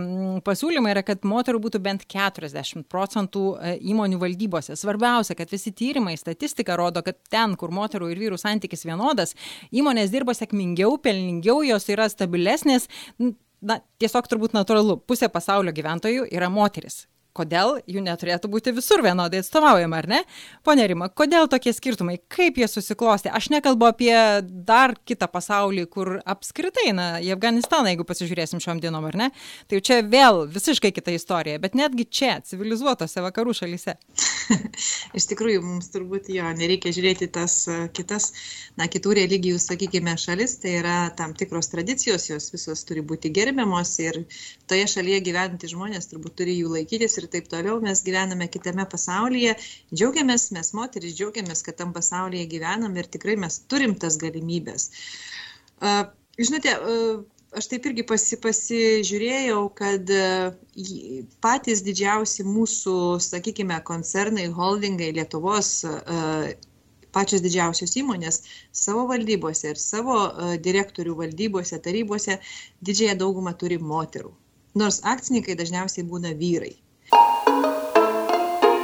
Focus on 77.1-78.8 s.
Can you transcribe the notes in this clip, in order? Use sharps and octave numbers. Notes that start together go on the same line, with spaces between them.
G#5 A#5
C#4 B4
D#5
A3 E4 E5
F4 F5
F4 G#4 A#4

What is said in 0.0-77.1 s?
pasiūlymai yra, kad moterų būtų bent 40 procentų e, įmonių valdybose. Svarbiausia, kad visi tyrimai, statistika rodo, kad ten, kur moterų ir vyrų santykis vienodas, įmonės dirba sėkmingiau, pelningiau, jos yra stabilesnės. Na, tiesiog turbūt natūralu, pusė pasaulio gyventojų yra moteris kodėl jų neturėtų būti visur vienodai atstovaujama, ar ne? Pone Rima, kodėl tokie skirtumai, kaip jie susiklosti? Aš nekalbu apie dar kitą pasaulį, kur apskritai, na, į Afganistaną, jeigu pasižiūrėsim šiom dienom, ar ne? Tai čia vėl visiškai kita istorija, bet netgi čia, civilizuotose vakarų šalyse. Iš tikrųjų, mums turbūt jo nereikia žiūrėti tas kitas, na, kitų religijų, sakykime, šalis, tai yra tam tikros tradicijos, jos visos turi būti gerbiamos ir toje šalyje gyventi žmonės turbūt turi jų laikytis ir taip toliau. Mes gyvename kitame pasaulyje, džiaugiamės, mes moteris džiaugiamės, kad tam pasaulyje gyvenam ir tikrai mes turim tas galimybės. Uh, žinote, uh, aš taip irgi pasi, pasižiūrėjau, kad patys didžiausi mūsų, sakykime, koncernai, holdingai Lietuvos, pačios didžiausios įmonės savo valdybose ir savo direktorių valdybose, tarybose didžiąją daugumą turi moterų. Nors akcininkai dažniausiai būna vyrai.